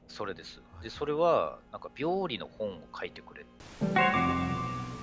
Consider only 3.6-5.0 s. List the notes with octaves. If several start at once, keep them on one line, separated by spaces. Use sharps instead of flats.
E3 G3 A3
F#4 C5 C#5
F1 F2 D6
B1